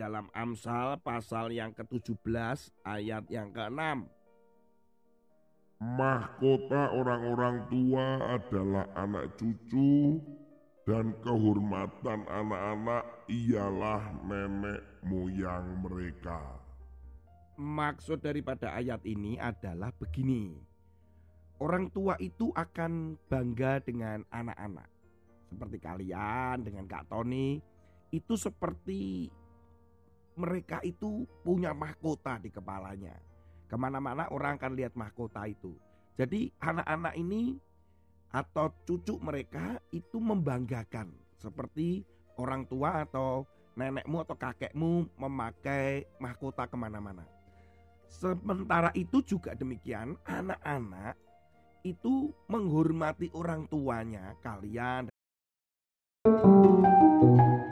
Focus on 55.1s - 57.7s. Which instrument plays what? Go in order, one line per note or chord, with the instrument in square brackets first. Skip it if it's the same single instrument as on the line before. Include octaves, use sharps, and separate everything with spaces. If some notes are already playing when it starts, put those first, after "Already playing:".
[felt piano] A3
G3
F#3
G5
D#4
B2
G#5